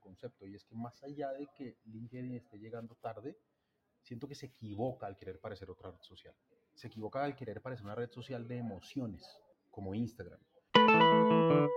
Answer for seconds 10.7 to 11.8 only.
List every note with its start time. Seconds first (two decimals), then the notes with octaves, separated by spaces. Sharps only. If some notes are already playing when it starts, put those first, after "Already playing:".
10.75 A3 B4 B5
10.88 A4 A5
10.94 E3
11.00 B4 B5
11.12 A3
11.31 E3
11.50 D3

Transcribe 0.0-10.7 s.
concepto, y es que más allá de que LinkedIn esté llegando tarde, siento que se equivoca al querer parecer otra red social. Se equivoca al querer parecer una red social de emociones, como Instagram,